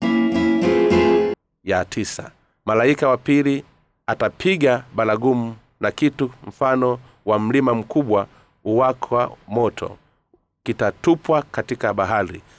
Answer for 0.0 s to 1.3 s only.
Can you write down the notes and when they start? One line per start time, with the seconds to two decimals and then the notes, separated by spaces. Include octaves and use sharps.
0.02 A#3 C#4 E4
0.32 A#3 C#4 E4
0.61 A3 C4 F4 G#4 B4
0.90 A3 C4 F4 G#4 B4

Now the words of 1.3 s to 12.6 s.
ya tisa. Malaika wa pili atapiga baragumu na kitu mfano wa mlima mkubwa uwakwa moto kitatupwa katika bahari.